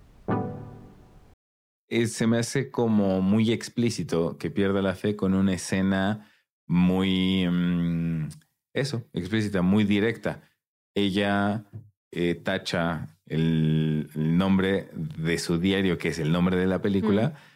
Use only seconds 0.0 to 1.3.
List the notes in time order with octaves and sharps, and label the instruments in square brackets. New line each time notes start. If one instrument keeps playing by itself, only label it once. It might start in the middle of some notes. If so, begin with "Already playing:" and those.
[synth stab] F#2 A2 D3 G3 B3